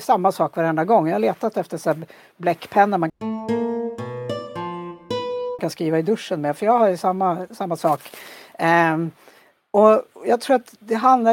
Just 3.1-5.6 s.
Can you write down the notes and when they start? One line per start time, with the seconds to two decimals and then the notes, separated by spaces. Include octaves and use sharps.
3.21 A3
3.49 A#3
3.98 B2
4.29 D5
4.55 F3
5.10 B4